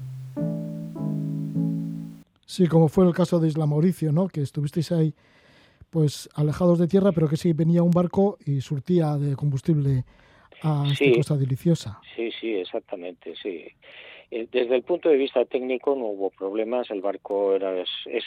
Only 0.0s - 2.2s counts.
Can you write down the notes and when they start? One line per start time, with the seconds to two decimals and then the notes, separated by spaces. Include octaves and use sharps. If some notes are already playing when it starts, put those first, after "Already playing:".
Already playing: C3
0.37 E3 A3 D4
0.95 D#3 G#3 C#4 E4
1.55 E3 A3 C#4